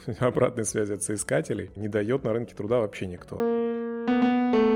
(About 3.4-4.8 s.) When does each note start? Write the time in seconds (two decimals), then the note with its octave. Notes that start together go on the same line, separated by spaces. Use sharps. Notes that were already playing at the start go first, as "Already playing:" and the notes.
Already playing: A#3
4.07 B3
4.22 B3
4.53 A3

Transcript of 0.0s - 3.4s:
обратной связи от соискателей не дает на рынке труда вообще никто.